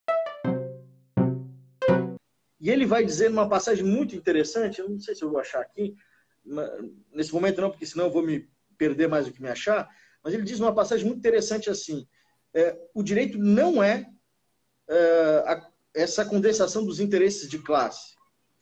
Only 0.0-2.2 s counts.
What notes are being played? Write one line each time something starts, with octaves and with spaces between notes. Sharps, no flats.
E5
D5
C3 F#3 C5
C3 F#3
C5
C3 F#3 B4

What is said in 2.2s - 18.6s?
E ele vai dizer numa passagem muito interessante, eu não sei se eu vou achar aqui, nesse momento não, porque senão eu vou me perder mais do que me achar, mas ele diz uma passagem muito interessante assim, é, o direito não é, é a, essa condensação dos interesses de classe.